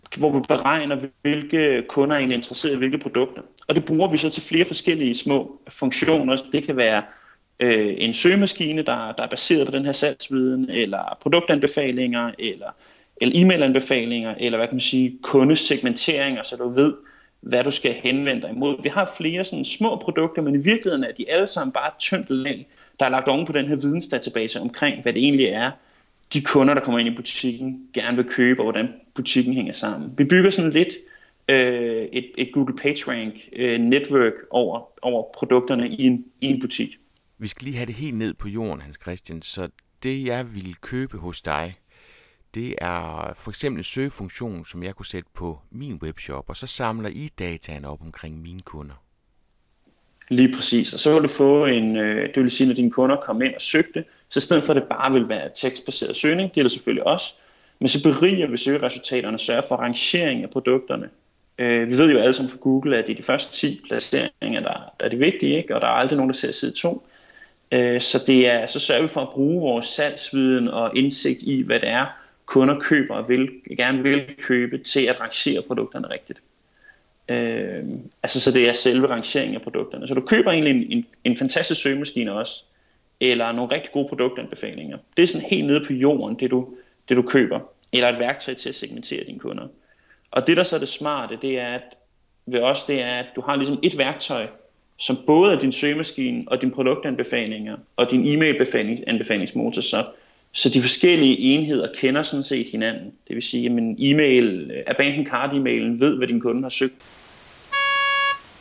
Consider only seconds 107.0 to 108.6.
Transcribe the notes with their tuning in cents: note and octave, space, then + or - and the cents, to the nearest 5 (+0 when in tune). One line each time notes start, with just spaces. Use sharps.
C#5 +10